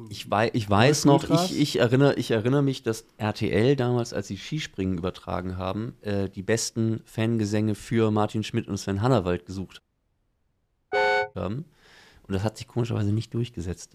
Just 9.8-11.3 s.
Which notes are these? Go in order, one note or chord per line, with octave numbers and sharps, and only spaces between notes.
G#4 C5 F#5 A5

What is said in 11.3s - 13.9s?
haben. Und das hat sich komischerweise nicht durchgesetzt.